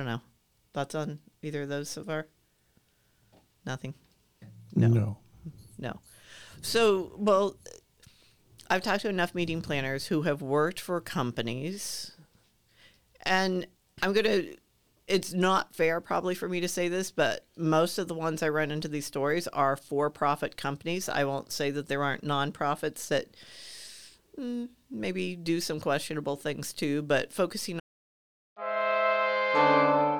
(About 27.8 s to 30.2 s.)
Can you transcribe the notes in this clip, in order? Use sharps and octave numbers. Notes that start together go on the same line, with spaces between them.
G#3 C5 E5
D3 B3 C#4 A4 D6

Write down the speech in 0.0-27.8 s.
don't know. Thoughts on either of those so far? Nothing. No. no. No. So, well, I've talked to enough meeting planners who have worked for companies, and I'm going to. It's not fair, probably, for me to say this, but most of the ones I run into these stories are for profit companies. I won't say that there aren't nonprofits that mm, maybe do some questionable things too, but focusing